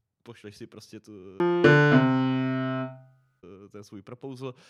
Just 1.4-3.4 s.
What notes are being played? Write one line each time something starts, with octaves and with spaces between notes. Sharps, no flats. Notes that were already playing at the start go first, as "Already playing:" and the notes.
Already playing: F3
D3
C3